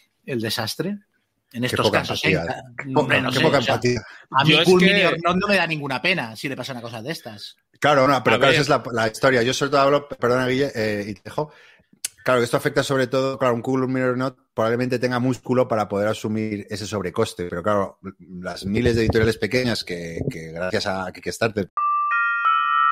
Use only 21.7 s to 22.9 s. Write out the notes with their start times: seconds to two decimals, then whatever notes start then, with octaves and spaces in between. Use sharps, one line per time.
21.77 D6
22.11 F6 A#6 D#7
22.45 E6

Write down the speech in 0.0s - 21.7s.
desastre. En estos casos, ¿eh? Hombre, no sé, a mí Cool no, me da ninguna pena si le pasa una cosa de estas. Claro, no, pero claro, esa es la, historia. Yo sobre todo hablo, perdona Guille, eh, y te dejo. Claro, esto afecta sobre todo, claro, un Cool Mirror Not probablemente tenga músculo para poder asumir ese sobrecoste, pero claro, las miles de editoriales pequeñas que, que gracias a Kickstarter